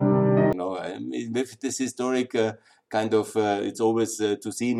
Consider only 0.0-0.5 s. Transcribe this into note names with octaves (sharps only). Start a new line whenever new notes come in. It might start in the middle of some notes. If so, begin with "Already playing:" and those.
Already playing: C3 D#3 G3 D4
D#3 D#5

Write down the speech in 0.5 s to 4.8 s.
know, with this historic uh, kind of, uh, it's always uh, to seen